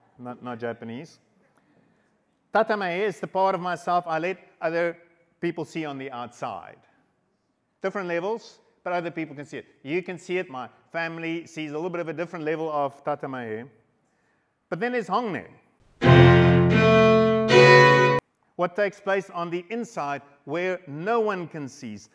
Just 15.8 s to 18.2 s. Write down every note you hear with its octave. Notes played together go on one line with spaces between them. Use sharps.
F2 C3 F3
A3
C#3 F#4 B4